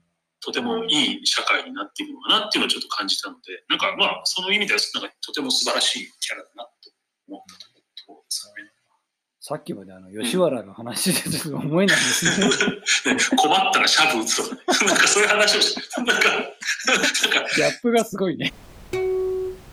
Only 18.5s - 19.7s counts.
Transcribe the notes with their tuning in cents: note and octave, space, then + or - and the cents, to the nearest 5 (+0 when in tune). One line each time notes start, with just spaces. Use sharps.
F#4 +20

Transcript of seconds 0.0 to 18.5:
とてもいい社会になっているのかなっていうのをちょっと感じたので、なんかまあ、その意味では、なんかとても素晴らしいキャラだなと思ったところですよね。さっきまであの吉原の話でちょっと思えないですね。ね困ったらシャブ打つとかね、 なんかそういう話をして、なんか、なんか、ギャップがすごいね。